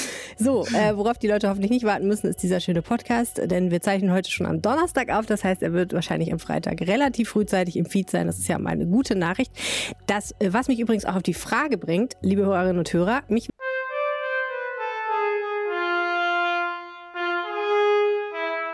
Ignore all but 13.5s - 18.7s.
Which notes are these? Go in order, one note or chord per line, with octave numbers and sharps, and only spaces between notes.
C5
D5
C5
B4
A4
G#4
G#4
F4
F4
G#4
E4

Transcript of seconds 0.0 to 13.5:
So, äh, worauf die Leute hoffentlich nicht warten müssen, ist dieser schöne Podcast, denn wir zeichnen heute schon am Donnerstag auf. Das heißt, er wird wahrscheinlich am Freitag relativ frühzeitig im Feed sein. Das ist ja mal eine gute Nachricht. Das, äh, was mich übrigens auch auf die Frage bringt, liebe Hörerinnen und Hörer, mich